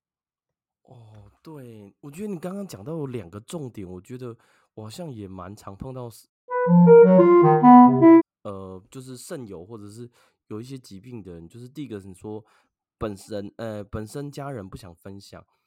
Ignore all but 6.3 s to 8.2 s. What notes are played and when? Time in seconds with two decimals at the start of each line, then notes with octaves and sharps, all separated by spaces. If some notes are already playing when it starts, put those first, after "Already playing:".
6.50 B4
6.67 F3
6.87 A#4
7.03 F#3
7.19 F4
7.43 D#3
7.63 B3
7.87 C3
8.01 E4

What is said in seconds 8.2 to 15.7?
呃，就是肾友或者是有一些疾病的人，就是第一个是说本身呃本身家人不想分享，